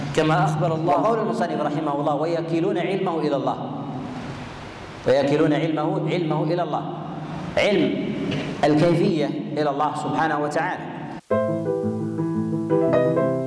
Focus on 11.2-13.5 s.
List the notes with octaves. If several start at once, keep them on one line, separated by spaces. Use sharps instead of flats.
A2 C5 E5
E3
E3 G4 B4
A2
E3
E3
A2
E3
E3 G4 B4
E5
C3
B4 D#5
E3
C5 E5
C3